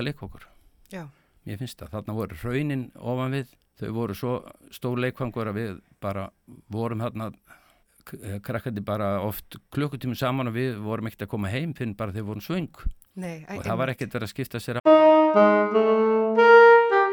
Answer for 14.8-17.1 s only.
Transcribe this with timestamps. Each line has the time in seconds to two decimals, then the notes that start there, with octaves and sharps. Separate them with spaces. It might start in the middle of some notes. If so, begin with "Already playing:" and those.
14.86 D#4
15.35 G#3
15.73 A3
16.38 A#4
16.91 G4